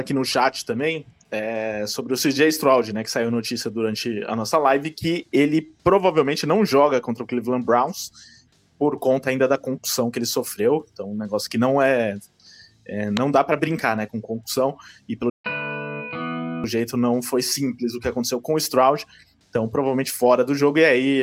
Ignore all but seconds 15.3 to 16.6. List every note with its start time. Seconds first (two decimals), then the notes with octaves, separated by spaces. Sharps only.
15.46 D3 A3 B4
16.13 E3 B3